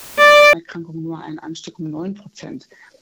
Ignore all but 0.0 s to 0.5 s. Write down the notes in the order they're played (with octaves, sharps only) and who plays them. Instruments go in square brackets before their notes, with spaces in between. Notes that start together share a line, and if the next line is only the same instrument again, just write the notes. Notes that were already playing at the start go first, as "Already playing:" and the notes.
[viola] D5